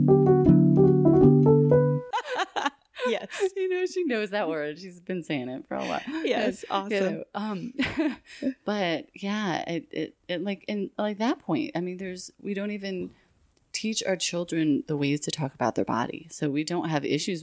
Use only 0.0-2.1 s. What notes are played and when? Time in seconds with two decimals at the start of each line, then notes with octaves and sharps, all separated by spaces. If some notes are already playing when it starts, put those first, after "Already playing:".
Already playing: D3 F#3 B3 D4
0.08 G4
0.26 F#4
0.46 D3 F#3 B3 D4 E4
0.77 G4
0.83 F#4
1.05 E4
1.13 F#4
1.21 D3 F#3 B3 D4 G4
1.46 A4
1.71 B4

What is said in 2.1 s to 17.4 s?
yes. you know, she knows that word. She's been saying it for a while. Yes, awesome. um, but yeah, it, it, it like in like that point. I mean, there's we don't even teach our children the ways to talk about their body, so we don't have issues